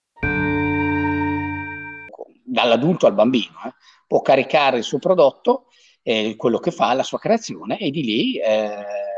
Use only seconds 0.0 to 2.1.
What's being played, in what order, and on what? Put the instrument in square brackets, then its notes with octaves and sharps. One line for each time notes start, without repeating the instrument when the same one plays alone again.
[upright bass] F#2 [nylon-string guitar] D3 [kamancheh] A#5 [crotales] G6 D7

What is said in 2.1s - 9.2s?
dall'adulto al bambino, eh, può caricare il suo prodotto eh, quello che fa, la sua creazione e di lì eh,